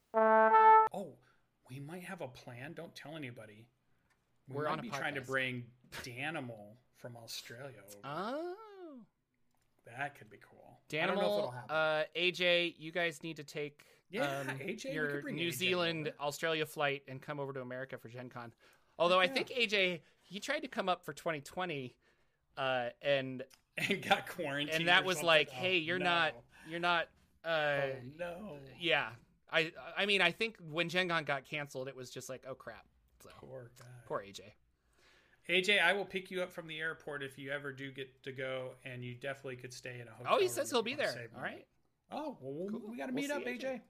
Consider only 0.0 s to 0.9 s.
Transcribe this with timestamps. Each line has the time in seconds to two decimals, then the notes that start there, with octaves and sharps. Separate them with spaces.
0.15 A3
0.51 A4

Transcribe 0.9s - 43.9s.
Oh, we might have a plan. Don't tell anybody. We We're might on a be trying to bring Danimal from Australia over. Oh. that could be cool. I don't know if it'll Danimal, happen. uh, AJ, you guys need to take Yeah, um, AJ, your New AJ Zealand over. Australia flight and come over to America for Gen Con. Although I think AJ he tried to come up for 2020, uh, and and got quarantined. and that was something. like, Oh, hey, you're no. not you're not. Uh, Oh no. Yeah, I I mean I think when Gen Con got canceled, it was just like oh crap. So Poor guy. poor AJ. AJ, I will pick you up from the airport if you ever do get to go, and you definitely could stay in a hotel. Oh, he says he'll be there. All right, Oh, well, we'll we got to We'll meet up, see AJ.